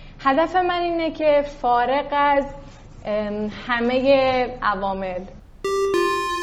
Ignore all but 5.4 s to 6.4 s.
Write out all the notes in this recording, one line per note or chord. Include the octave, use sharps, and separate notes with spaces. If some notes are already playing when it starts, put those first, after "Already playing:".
G4
F4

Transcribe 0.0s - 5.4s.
هدف من اینه که فارغ از همه عوامل